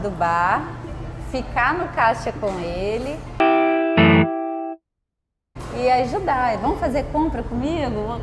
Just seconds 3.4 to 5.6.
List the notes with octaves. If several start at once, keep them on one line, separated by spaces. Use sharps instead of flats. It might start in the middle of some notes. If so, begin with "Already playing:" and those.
Already playing: E4 G4
F#2 E3 A3